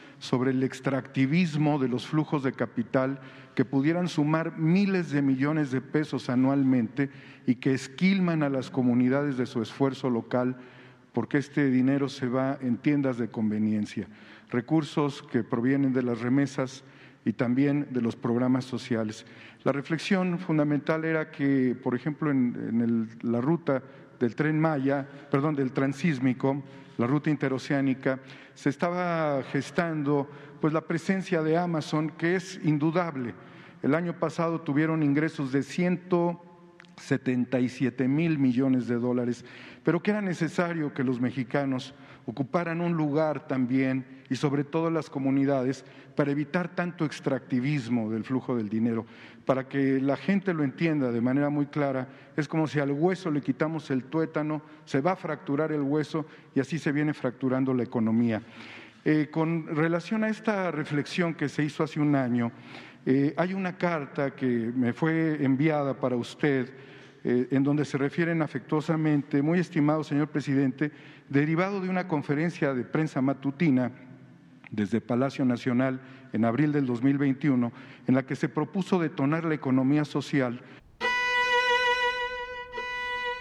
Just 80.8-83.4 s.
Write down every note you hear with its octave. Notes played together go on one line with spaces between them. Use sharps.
B4
B4